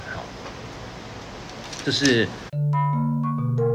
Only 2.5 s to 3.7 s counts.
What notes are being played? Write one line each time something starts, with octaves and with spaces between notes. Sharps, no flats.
D3
B5
A#3
C#6
B2
A#4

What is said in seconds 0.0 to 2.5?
好，这是